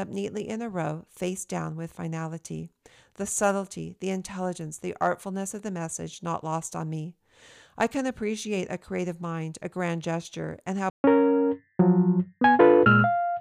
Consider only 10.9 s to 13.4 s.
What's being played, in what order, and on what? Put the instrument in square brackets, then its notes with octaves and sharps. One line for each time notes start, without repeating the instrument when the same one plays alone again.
[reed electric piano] C#4 A#4
F3 F#3
B3 G#5
D4 F4 A4 B4
A#2 G#3 E6 F6
F5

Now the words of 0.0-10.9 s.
up neatly in a row, face down with finality. The subtlety, the intelligence, the artfulness of the message not lost on me. I can appreciate a creative mind, a grand gesture, and how